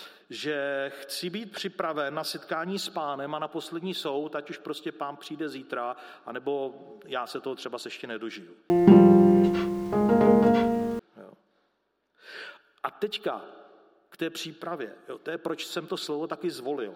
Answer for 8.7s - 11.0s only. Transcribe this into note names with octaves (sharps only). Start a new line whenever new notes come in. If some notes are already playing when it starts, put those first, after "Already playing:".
Already playing: F3
G3
F3
G#3
A#3
G#3
A#3
A#3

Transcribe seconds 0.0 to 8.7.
že chci být připraven na setkání s pánem a na poslední soud, ať už prostě pán přijde zítra, anebo já se toho třeba se ještě nedožiju.